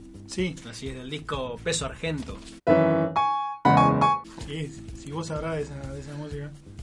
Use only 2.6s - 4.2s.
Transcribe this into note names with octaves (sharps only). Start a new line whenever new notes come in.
G#1 F#2 E3 C#4 B4 E5
G#5 C#6
F#1 E2 C#3 G#3 F#5 B5
G#5 C#6
G#5 C#6